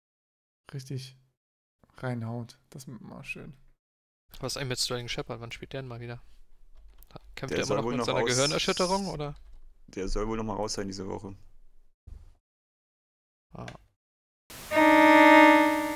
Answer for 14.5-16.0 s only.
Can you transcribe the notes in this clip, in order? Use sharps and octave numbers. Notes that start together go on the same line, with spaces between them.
D4 D#4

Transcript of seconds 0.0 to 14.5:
richtig reinhaut. Das ist mal schön. Was ist eigentlich mit Sterling Shepard? Wann spielt der denn mal wieder? Kämpft Der der, soll immer noch wohl mit noch seiner aus- Gehirnerschütterung, oder? Der soll wohl nochmal raus sein diese Woche. Ah,